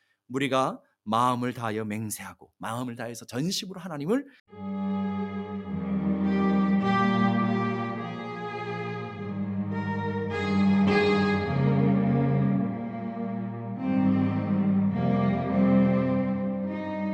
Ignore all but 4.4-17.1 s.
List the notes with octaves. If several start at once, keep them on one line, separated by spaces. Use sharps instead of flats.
G2 G3 G#4
F2 D#3 G3
G4
A#2 G3 G4
G4
A#2 F3 G#4
G#2 D#3 G3
A#4
G2 D#3 G3 G#4
G#4
F2 C#3 G3 A#3
A#3
A#2 G3 A#3
G#2 D#3 G3 C4
F2 C3 G3 A#3
C4
G2 G3
D#4